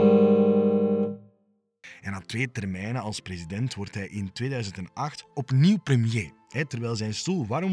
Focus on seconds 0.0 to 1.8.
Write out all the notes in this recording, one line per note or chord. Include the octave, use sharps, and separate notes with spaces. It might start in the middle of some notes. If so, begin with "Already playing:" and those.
Already playing: G#2 D#3 G3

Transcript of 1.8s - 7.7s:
En na twee termijnen als president wordt hij in 2008 opnieuw premier. Hè, terwijl zijn stoel warm